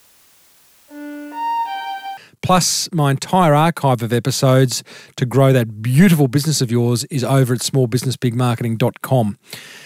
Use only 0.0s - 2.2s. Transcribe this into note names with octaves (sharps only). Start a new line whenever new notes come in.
D4
A#5
G5